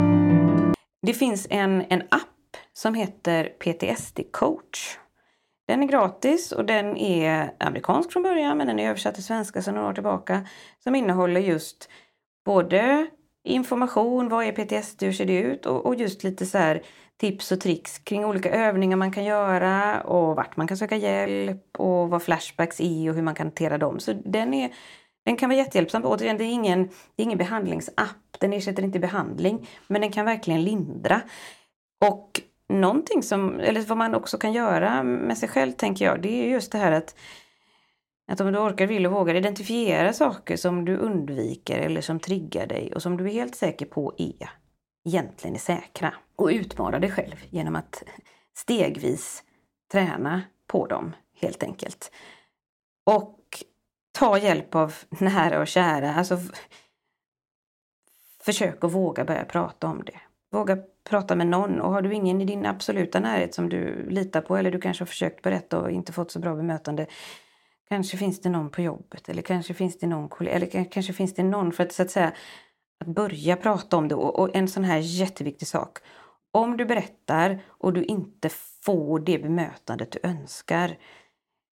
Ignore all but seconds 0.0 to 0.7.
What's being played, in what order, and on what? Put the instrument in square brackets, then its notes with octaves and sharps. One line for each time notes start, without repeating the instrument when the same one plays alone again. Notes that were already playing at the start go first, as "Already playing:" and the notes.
Already playing: [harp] G#2 F3 [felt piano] D4 D5
[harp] C4
E3
G#3